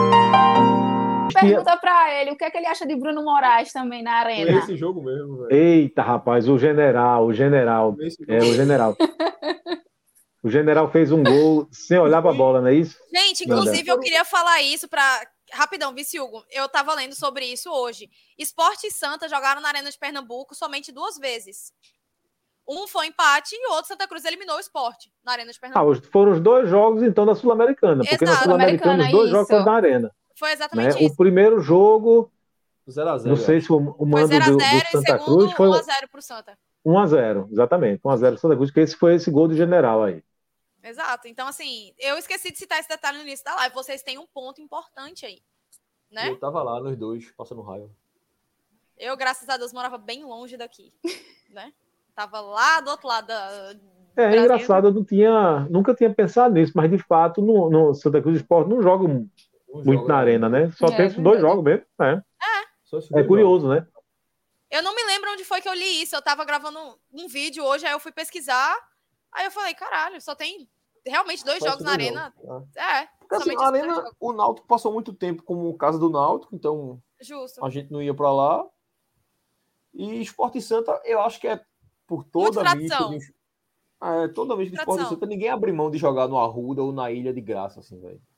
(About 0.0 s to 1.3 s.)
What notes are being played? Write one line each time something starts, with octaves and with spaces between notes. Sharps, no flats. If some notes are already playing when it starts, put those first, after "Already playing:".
Already playing: A#2 G3 A#3 C6
A#5
G5
A#2 G3 C4 A#5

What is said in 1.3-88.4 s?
gente pergunta para ele o que é que ele acha de Bruno Moraes também na arena. Foi esse jogo mesmo, velho. Eita, rapaz, o general, o general. É, o general. O general fez um gol sem olhar para a bola, não é isso? Gente, inclusive eu queria falar isso para rapidão, Vice Hugo, eu tava lendo sobre isso hoje. Esporte e Santa jogaram na Arena de Pernambuco somente duas vezes. Um foi empate e o outro Santa Cruz eliminou o esporte na Arena de Pernambuco. Ah, foram os dois jogos, então, da Sul-Americana. Porque Exato. na Sul-Americana os dois isso. jogos foram na Arena. Foi exatamente né? isso. O primeiro jogo. 0x0. Não sei se o, o mando foi 0 a 0 do, do Santa Cruz foi. 1x0 pro Santa. 1x0, exatamente. 1x0 pro Santa Cruz, que esse foi esse gol do general aí. Exato. Então, assim, eu esqueci de citar esse detalhe no início da live. Vocês têm um ponto importante aí. Né? Eu tava lá nos dois, passando raio. Eu, graças a Deus, morava bem longe daqui, né? Tava lá do outro lado da. É, é engraçado, eu não tinha, nunca tinha pensado nisso, mas de fato no, no Santa Cruz Esporte não joga muito joga, na arena, né? Só é, tem esses dois jogos mesmo. É, é. é curioso, né? Eu não me lembro onde foi que eu li isso. Eu tava gravando um vídeo hoje, aí eu fui pesquisar. Aí eu falei, caralho, só tem realmente dois jogos na arena. Jogo. É. Porque, assim, a arena, o Náutico passou muito tempo como casa do Náutico, então Justo. a gente não ia para lá. E Esporte Santa, eu acho que é por toda a mística. É, toda mística de Esporte Santa, ninguém abre mão de jogar no Arruda ou na Ilha de Graça, assim, velho.